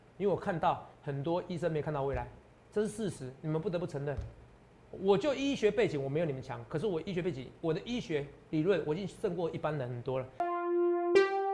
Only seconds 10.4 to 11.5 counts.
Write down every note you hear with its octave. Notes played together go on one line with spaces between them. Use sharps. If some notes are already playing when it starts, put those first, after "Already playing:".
Already playing: F4
G4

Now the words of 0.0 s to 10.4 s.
因为我看到很多医生没看到未来，这是事实，你们不得不承认。我就医学背景我没有你们强，可是我医学背景，我的医学理论我已经胜过一般人很多了。